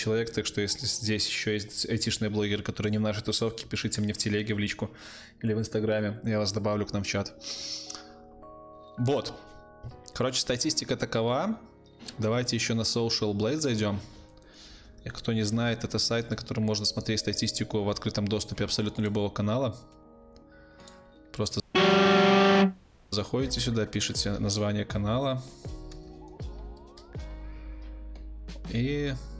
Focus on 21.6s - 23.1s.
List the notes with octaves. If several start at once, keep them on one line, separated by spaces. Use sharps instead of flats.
G3 F#4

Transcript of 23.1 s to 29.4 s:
заходите сюда, пишите название канала. И